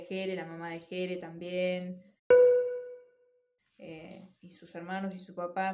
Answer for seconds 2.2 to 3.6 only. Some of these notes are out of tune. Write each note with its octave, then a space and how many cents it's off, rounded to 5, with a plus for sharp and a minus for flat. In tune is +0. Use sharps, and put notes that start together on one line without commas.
B4 +0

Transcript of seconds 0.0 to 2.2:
Jere, la mamá de Jere también,